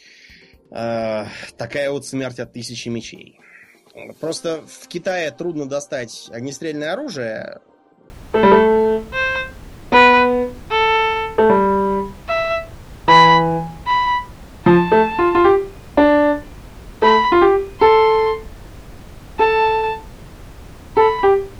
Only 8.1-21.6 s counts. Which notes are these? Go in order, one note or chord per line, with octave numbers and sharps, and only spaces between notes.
A3 A4
G3
A3
C5
B3 B4
A4
A3
G3
E5
E3 B5
B5
F3 A5
A3
F4
F4
G4
D4
A3 B5
F4
G4
A4 C6
A4 A5
A4 B5
G4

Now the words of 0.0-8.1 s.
Э, такая вот смерть от тысячи мечей. Просто в Китае трудно достать огнестрельное оружие.